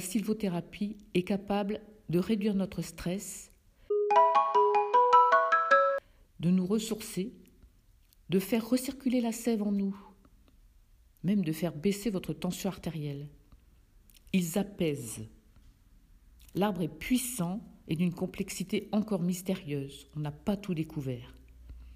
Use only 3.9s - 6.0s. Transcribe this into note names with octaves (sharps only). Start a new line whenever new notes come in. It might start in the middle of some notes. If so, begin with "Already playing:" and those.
Already playing: G#4
G#5
E5 B5
G#5 C#6
G#4 B5
G#5
B4 B5
B5 E6
E5 C#6 F#6
E6 G#6
C#5 E6 G#6